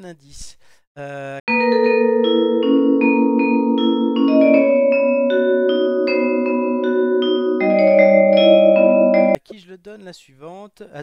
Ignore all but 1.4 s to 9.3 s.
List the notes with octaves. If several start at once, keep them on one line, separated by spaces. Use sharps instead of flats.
A#3 B4
A#4
A4
A#3 A#4
E4
C#4
A#3
A#3
E4
C#4
D#5
D5
B3 C#5
B3
F#4
D#4
B3 C5
B3
F#4
D#4
G3 D#5
D5
C#5
D5
G3
D5
E4 D#5
B3
G3 D5